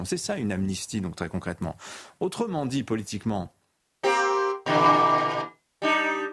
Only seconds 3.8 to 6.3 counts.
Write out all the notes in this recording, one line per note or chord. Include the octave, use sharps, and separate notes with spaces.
A#3 C4 G4
A#2 D3 E3
G3 D4 D#4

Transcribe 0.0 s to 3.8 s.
C'est ça une amnistie, donc très concrètement. Autrement dit, politiquement,